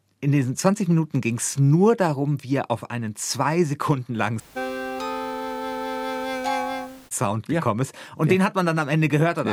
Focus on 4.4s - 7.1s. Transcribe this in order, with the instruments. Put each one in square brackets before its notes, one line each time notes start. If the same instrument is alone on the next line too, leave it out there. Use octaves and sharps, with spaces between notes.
[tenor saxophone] C4 [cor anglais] G4
[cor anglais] A4 [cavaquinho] D#6
[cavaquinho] F#4 G#5 C#6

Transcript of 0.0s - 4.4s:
in diesen 20 Minuten ging es nur darum, wie er auf einen zwei Sekunden langen